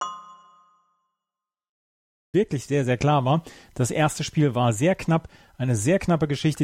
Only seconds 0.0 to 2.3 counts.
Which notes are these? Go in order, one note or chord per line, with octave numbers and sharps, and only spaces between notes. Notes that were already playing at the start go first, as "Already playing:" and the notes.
C6 D#6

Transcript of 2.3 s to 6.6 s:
wirklich sehr, sehr klar war. Das erste Spiel war sehr knapp, eine sehr knappe Geschichte.